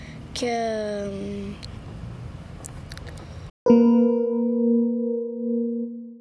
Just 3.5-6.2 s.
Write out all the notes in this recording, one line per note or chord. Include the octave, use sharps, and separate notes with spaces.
A#3 A#4 B4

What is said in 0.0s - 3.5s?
que,